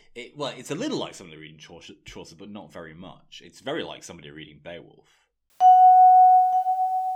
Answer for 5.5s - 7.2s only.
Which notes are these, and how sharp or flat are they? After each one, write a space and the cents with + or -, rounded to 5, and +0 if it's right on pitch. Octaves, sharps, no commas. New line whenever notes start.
F#5 +0
F#5 +15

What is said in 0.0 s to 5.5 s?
It, well, it's a little like somebody reading Chaucer, Chaucer, but not very much. It's very like somebody reading Beowulf.